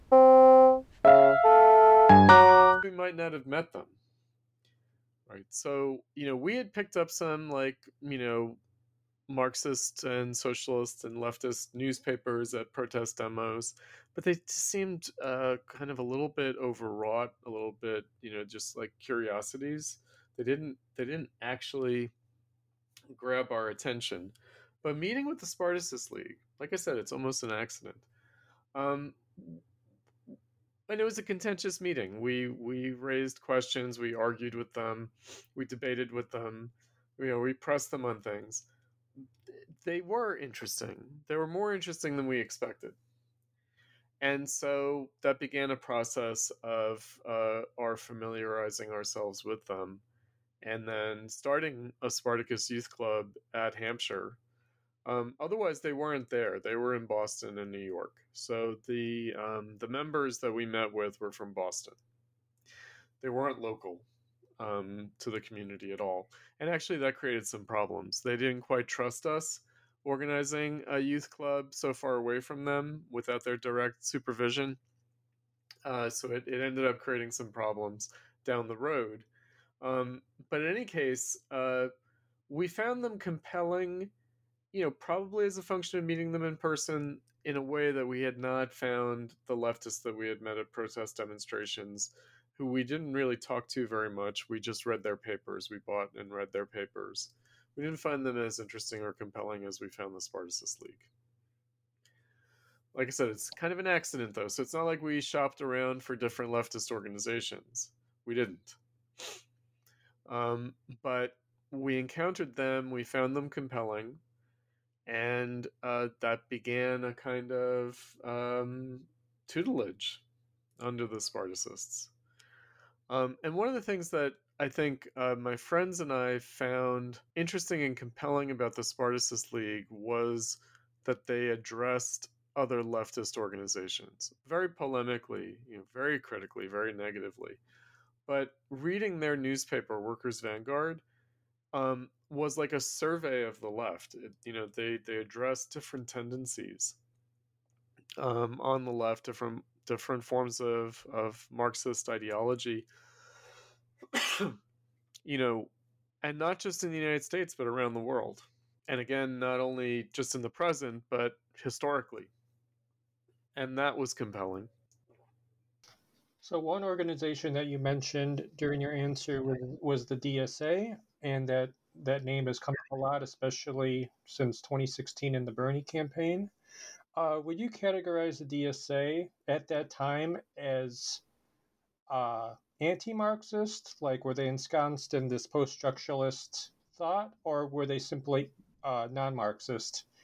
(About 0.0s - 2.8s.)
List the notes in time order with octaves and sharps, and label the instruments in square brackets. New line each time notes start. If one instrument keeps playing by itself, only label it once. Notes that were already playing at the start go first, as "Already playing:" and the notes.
[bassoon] C4
[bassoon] C#3 [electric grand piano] E5 F5
[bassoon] A4
[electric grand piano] G2 G#5
[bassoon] F#3 [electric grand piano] A#5 D6 F#6